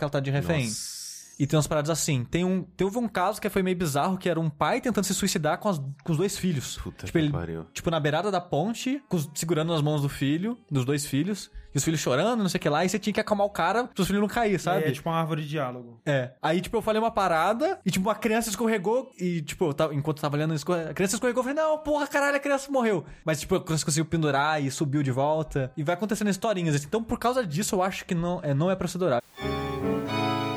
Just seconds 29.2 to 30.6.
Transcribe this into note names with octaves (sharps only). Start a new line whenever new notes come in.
D#2 C#3 G#3 G4 C#6 A6
G2 C#3 A3
A2 C#3 E4 A4 F#5 D#6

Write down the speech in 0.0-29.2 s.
que ela tá de refém? Nossa. E tem umas paradas assim. Tem um, teve um caso que foi meio bizarro, que era um pai tentando se suicidar com, as- com os dois filhos. Puta tipo, que ele, pariu. tipo, na beirada da ponte, os- segurando nas mãos do filho, dos dois filhos, e os filhos chorando, não sei o que lá, e você tinha que acalmar o cara para os filhos não cair, sabe? É tipo uma árvore de diálogo. É. Aí, tipo, eu falei uma parada e, tipo, uma criança escorregou e, tipo, eu tava, enquanto eu tava olhando, a criança escorregou, eu falei, não, porra, caralho, a criança morreu. Mas, tipo, a criança conseguiu pendurar e subiu de volta. E vai acontecendo historinhas. assim. Então, por causa disso, eu acho que não é, não é procedural.